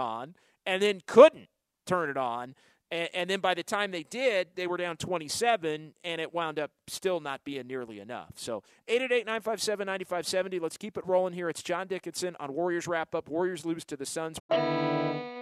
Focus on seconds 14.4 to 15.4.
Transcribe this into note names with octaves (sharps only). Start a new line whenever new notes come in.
D3 D#3 B3 E4 E5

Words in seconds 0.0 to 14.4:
on and then couldn't turn it on and, and, then by the time they did, they were down 27, and it wound up still not being nearly enough. So 888 957 9570. Let's keep it rolling here. It's John Dickinson on Warriors Wrap Up. Warriors lose to the Suns